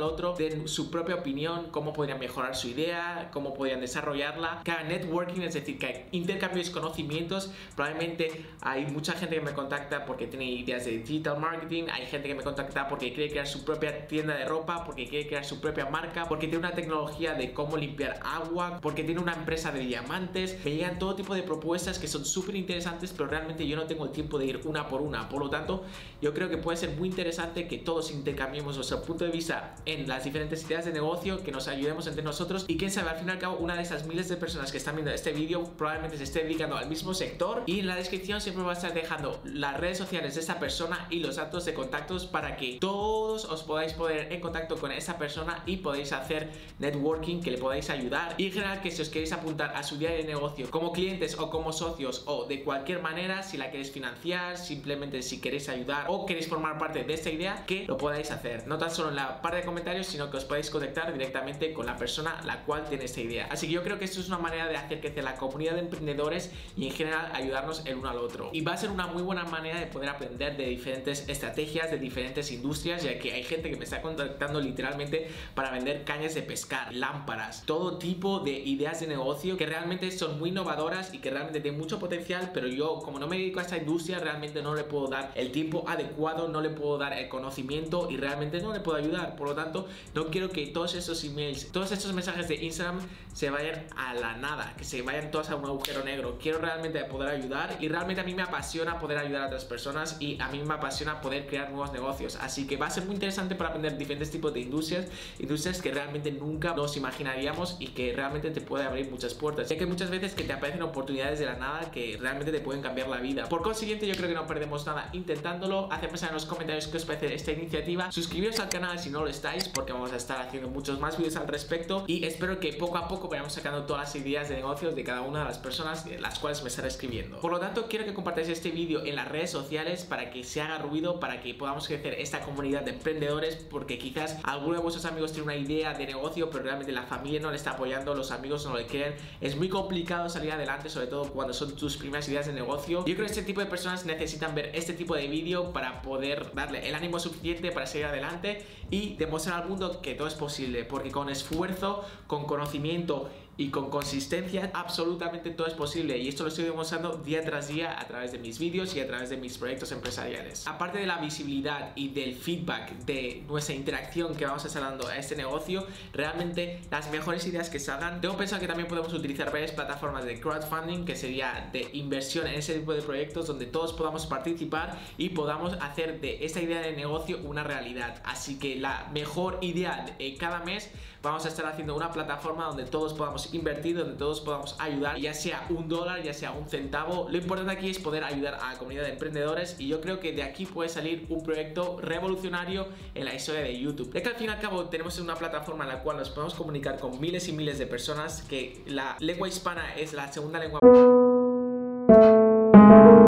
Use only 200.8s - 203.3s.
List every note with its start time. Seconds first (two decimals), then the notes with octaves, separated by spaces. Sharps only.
200.82 B3
202.09 A3
202.74 G#3
202.90 A3
203.05 A#3